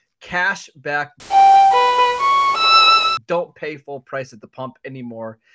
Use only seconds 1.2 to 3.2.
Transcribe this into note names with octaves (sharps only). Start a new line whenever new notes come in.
G5
B4
C#6
E6